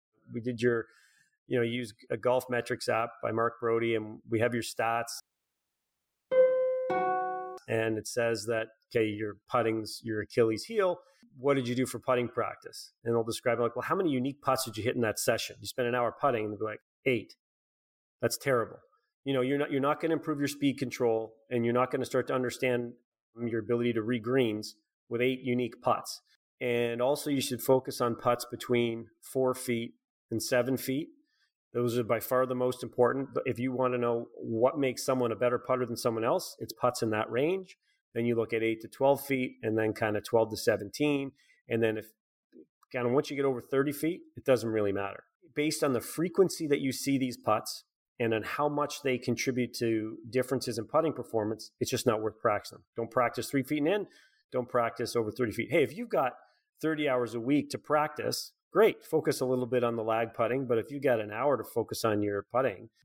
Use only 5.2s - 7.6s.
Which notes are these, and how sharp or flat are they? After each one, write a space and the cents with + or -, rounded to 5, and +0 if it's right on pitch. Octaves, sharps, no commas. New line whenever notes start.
C5 -25
F#4 +5